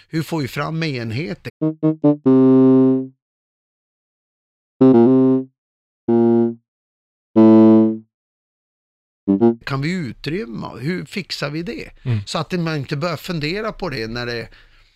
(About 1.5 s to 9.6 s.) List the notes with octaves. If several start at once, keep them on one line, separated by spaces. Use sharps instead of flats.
D#3
D#3
D3
C3
C3
A#2
C3
A#2
A2
G2
A#2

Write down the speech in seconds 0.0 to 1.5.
Hur får vi fram enheter?